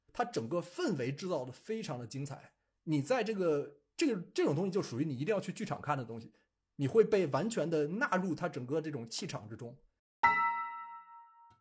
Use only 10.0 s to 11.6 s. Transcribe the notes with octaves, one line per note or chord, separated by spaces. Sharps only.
A#5 E6 B6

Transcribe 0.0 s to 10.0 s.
它整个氛围制造的非常的精彩。你在这个这个这种东西就属于你一定要去剧场看的东西，你会被完全的纳入它整个这种气场之中，